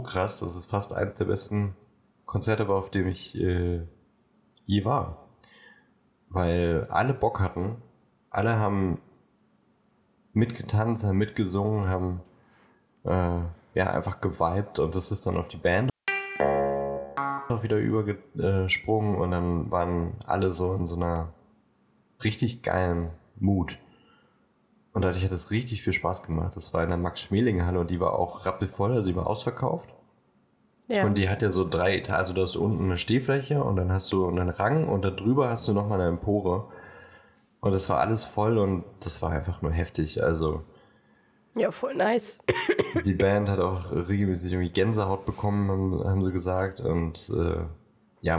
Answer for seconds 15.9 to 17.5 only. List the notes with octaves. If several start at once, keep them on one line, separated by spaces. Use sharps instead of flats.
G4
C#2
C#3